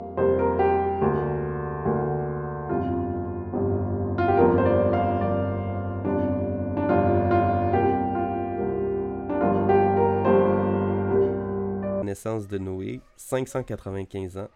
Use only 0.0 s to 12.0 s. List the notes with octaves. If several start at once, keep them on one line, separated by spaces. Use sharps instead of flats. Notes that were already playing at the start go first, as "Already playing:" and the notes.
Already playing: F2 G3 A#3 F5
F2 C3 G3 A#3 C5
A#4
G4
D2 D3 A#3
D2 D3 A#3
G1 F2 C3 F4
G1 F2 C3
F4
G4
G1 F2 F3 A#3 A#4
C5
D5
F5
G1 F2 F3 A#3 D5
G1 F2 C3 D4
D4
G1 F2 C3 F4
F4
C2 C3 G3 A#3 G4
F4
C2 C3 G3 A#3
D4
G1 G2 F3 A#3 F4
G4
A#4
G1 G2 F3 A#3 C5
C2 A#2 G3 A#3
D5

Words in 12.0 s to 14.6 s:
naissance de Noé 595 ans